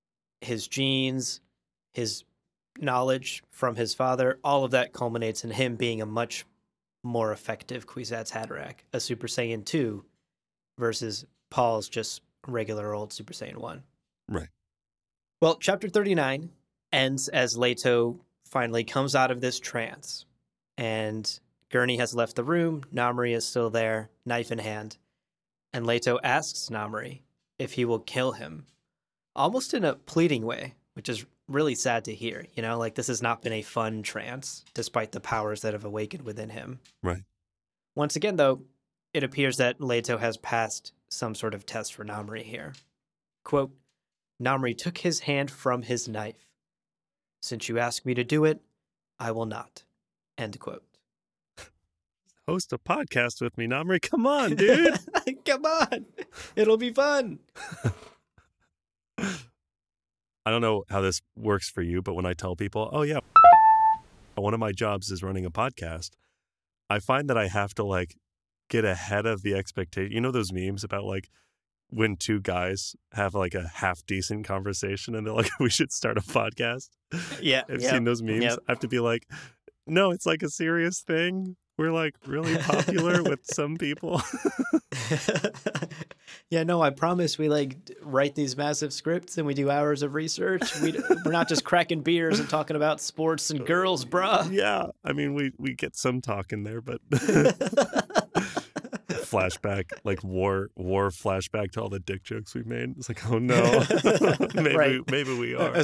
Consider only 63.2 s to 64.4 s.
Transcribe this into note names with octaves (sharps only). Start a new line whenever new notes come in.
E6
F5
A5